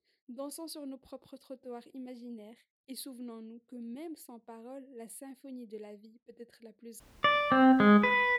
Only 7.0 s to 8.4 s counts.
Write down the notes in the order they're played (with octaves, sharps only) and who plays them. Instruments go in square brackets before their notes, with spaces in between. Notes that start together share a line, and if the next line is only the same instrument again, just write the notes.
[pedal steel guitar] D5
C4
G#3
B4